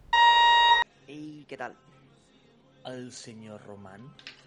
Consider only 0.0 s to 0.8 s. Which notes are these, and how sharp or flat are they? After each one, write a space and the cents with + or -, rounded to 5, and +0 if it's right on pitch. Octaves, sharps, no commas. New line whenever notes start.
A#5 +20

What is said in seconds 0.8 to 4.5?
¿Y qué tal? el señor Román